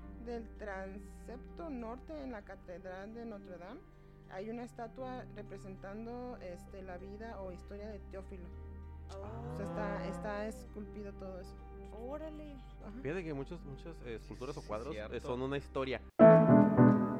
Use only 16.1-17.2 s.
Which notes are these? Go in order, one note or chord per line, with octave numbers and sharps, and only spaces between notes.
E3 A3 E4
B2 G#3 D4
B2 G#3 D4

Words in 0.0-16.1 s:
del transepto norte, en la catedral de Notre Dame, hay una estatua representando este, la vida o historia de Teófilo. O sea, está, está esculpido todo eso. Órale. Ajá. Fíjate que muchos, muchos eh, esculturas o Sí, cuadros cierto. eh, son una historia.